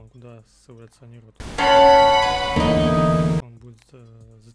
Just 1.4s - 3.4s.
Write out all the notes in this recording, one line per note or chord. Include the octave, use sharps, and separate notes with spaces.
C#4 C#5 F#5 A5 B5
B4
E2 D3 A#3 D#4 E4 D#5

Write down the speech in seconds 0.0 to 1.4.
он куда эволюционирует?